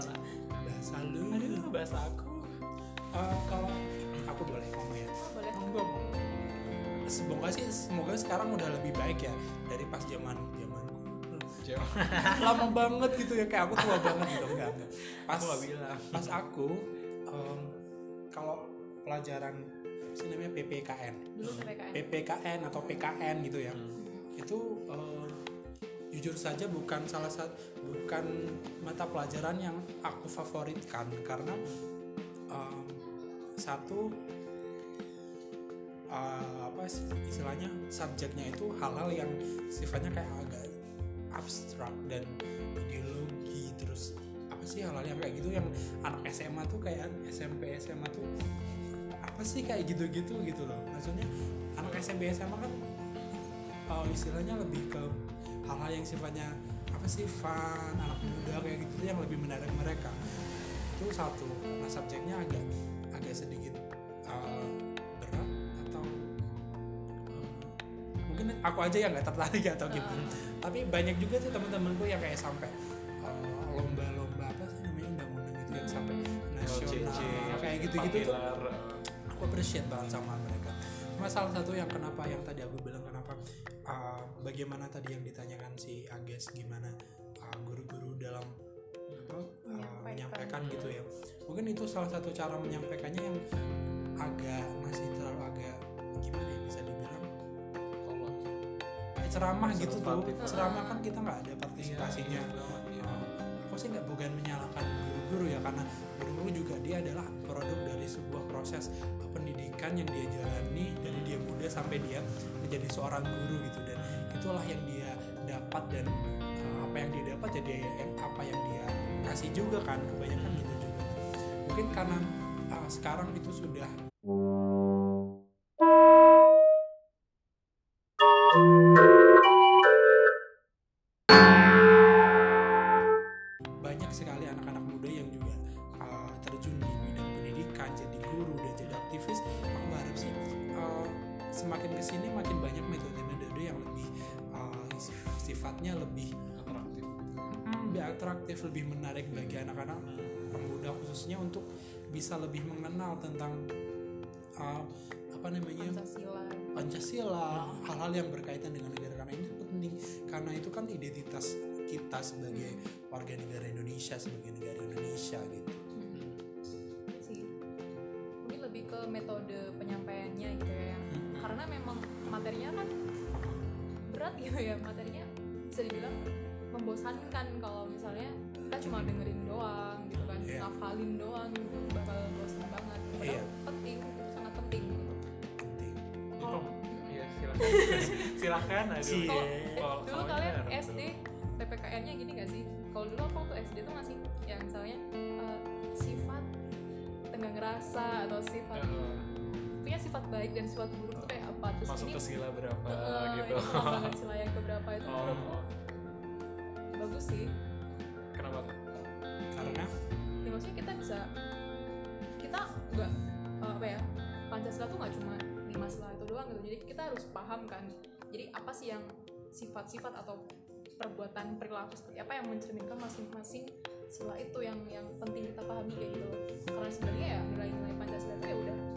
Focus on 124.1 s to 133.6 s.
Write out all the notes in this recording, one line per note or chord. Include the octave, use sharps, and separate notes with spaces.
G2 G3
E4 D#5
G#4 D5 A#5 C#6
E3 F4 D5
F4 F#4 A4 B4 C5 D#5
F#4 G5 B5
A4 B4 C5 D5
C2 F#2 A4 C#6 G6 A6